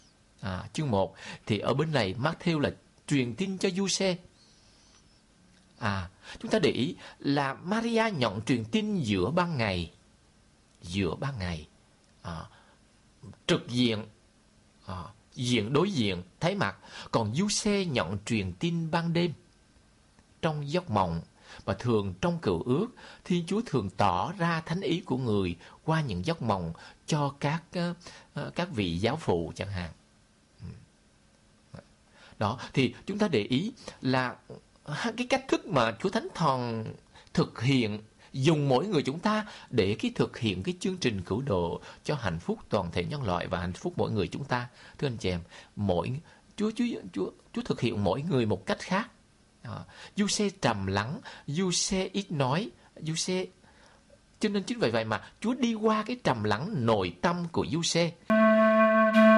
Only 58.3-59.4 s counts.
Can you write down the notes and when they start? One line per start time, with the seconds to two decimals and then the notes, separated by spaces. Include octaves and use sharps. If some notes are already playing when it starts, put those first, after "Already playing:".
Already playing: A3
59.13 A3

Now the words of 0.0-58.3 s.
À, chương 1 thì ở bên này Matthew là truyền tin cho Giuse. À chúng ta để ý là Maria nhận truyền tin giữa ban ngày giữa ban ngày. À, trực diện à, diện đối diện thấy mặt. Còn Giuse nhận truyền tin ban đêm trong giấc mộng và thường trong cựu ước, Thiên Chúa thường tỏ ra thánh ý của người qua những giấc mộng cho các ờ, ờ, các vị giáo phụ chẳng hạn. Đó, thì chúng ta để ý là cái cách thức mà Chúa Thánh Thần thực hiện dùng mỗi người chúng ta để cái thực hiện cái chương trình cứu độ cho hạnh phúc toàn thể nhân loại và hạnh phúc mỗi người chúng ta thưa anh chị em mỗi Chúa Chúa Chúa Chúa thực hiện mỗi người một cách khác à, du xe trầm lắng du xe ít nói du xe cho nên chính vì vậy mà Chúa đi qua cái trầm lắng nội tâm của du xe